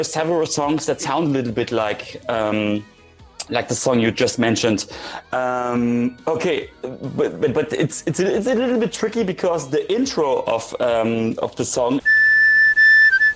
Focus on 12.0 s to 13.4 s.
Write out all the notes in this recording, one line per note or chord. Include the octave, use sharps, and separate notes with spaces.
A6
A6
G6
A6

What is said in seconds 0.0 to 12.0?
several songs that sound a little bit like um, like the song you just mentioned. Um, okay, but, but but it's it's a, it's a little bit tricky because the intro of um, of the song